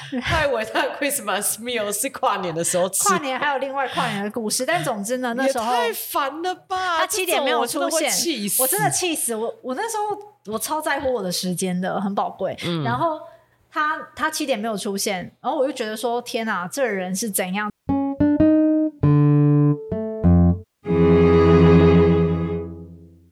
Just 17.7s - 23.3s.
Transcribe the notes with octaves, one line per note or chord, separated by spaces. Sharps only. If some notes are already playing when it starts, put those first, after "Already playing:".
C#4
D4
D#4
D3
A3
F2
F2 E3 G#4